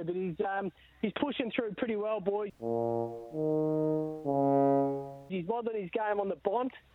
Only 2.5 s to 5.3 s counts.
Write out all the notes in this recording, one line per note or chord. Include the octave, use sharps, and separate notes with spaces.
A#2
D#3
C#3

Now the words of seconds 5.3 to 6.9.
He's modelling his game on the Bont.